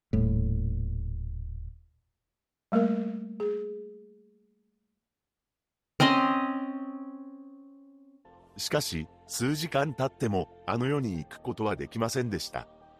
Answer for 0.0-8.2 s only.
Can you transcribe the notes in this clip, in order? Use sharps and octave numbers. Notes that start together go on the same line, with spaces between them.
D#1 A2
G3 A3 A#3 A#4
G#4
C4 C#4 D#5 C6